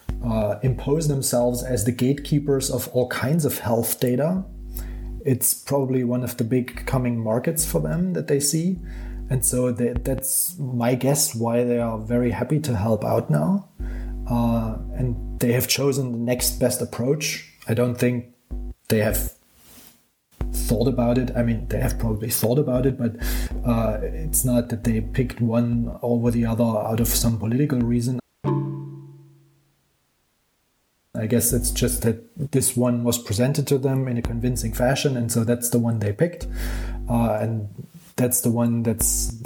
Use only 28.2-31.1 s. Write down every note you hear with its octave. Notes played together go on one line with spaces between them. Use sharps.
C#3 G3 D4 E4 F4